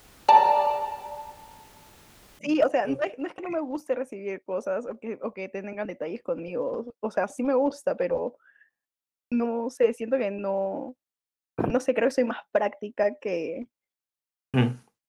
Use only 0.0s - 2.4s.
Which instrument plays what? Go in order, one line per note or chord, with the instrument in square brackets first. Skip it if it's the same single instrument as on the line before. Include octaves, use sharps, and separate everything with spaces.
[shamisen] D5 A5 A#5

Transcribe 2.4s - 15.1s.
Sí, o sea, no es, no es que no me guste recibir cosas o que, o que tengan detalles conmigo. O sea, sí me gusta, pero no sé, siento que no, no sé, creo que soy más práctica que, Mm.